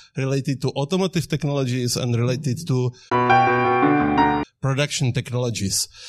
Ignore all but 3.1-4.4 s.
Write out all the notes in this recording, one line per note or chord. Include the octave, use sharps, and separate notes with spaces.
B2 B5
B2 G5
B2
B2
D3
D2
D3 A#5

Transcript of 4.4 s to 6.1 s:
production technologies.